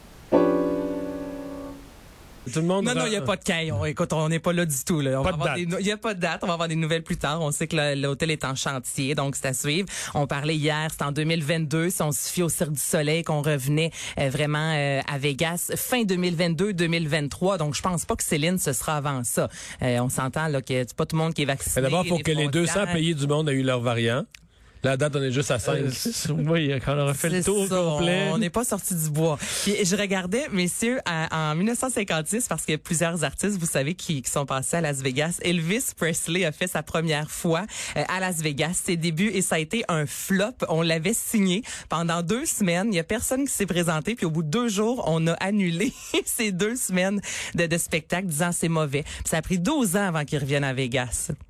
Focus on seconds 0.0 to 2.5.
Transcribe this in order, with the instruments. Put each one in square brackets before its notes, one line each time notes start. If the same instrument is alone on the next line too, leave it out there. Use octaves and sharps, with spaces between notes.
[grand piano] F3 C#4 D4 G4 B4 C#5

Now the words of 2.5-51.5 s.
Tout le monde. Non, non, il n'y a pas de camp. On- écoute, on n'est pas là du tout. Là. On Pas va de avoir date. des nou- Il n'y a pas de date. On va avoir des nouvelles plus tard. On sait que l'hôtel est en chantier, donc c'est à suivre. On parlait hier, c'était en 2022, si on se fie au Cirque du Soleil, qu'on revenait euh, vraiment euh, à Vegas fin 2022-2023. Donc, je pense pas que Céline, ce sera avant ça. Euh, on s'entend là que c'est pas tout le monde qui est vacciné. Mais D'abord, faut que les 200 frontières. pays du monde aient eu leur variant. La date, on est juste à 5. Euh, oui, quand on aura fait le tour ça, complet. On n'est pas sorti du bois. Puis je regardais, messieurs, à- en 1956, parce qu'il y a plusieurs artistes, vous savez, qui, qui sont passés à Las Vegas. Elvis Presley a fait sa première fois euh, à Las Vegas, ses débuts, et ça a été un flop. On l'avait signé pendant deux semaines. Il y a personne qui s'est présenté, puis au bout de deux jours, on a annulé ces deux semaines de, de spectacle, disant c'est mauvais. Puis ça a pris 12 ans avant qu'il revienne à Vegas.